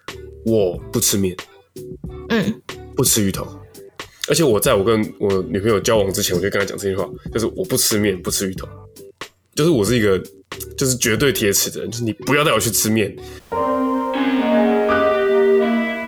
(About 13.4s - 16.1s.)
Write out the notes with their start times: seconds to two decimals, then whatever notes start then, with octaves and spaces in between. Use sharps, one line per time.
13.52 C4 A#4 D5 C6
14.15 C#4 A#5
14.37 A#3 G#4 D#5 F#5
14.89 G4 D6 D#6 F#6
15.29 A#3
15.63 E4 E5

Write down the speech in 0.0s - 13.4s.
我不吃面，嗯，不吃鱼头，而且我在我跟我女朋友交往之前，我就跟她讲这句话，就是我不吃面，不吃鱼头，就是我是一个就是绝对铁齿的人，就是你不要带我去吃面，